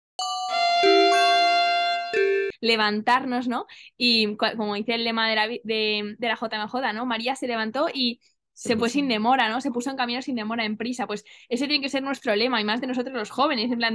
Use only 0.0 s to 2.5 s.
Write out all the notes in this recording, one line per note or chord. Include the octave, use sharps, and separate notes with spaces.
F#5 D6
F5
E4 G4
C#6 G6 E7
G4 A4